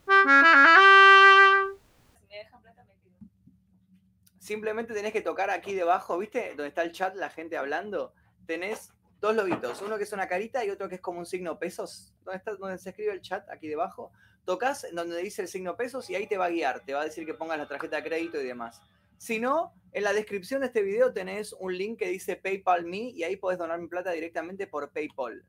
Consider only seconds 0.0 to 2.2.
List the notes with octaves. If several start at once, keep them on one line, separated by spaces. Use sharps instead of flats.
G4
C#4
E4
C#4
E4
G4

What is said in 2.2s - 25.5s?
Si me dejan plata, me tiro. Simplemente tenés que tocar aquí debajo, ¿viste? Donde está el chat, la gente hablando. Tenés Dos lobitos, uno que es una carita y otro que es como un signo pesos. ¿Dónde está? Donde se escribe el chat, aquí debajo. Tocas donde dice el signo pesos y ahí te va a guiar, te va a decir que pongas la tarjeta de crédito y demás. Si no, en la descripción de este video tenés un link que dice PayPal Me y ahí podés donar mi plata directamente por PayPal.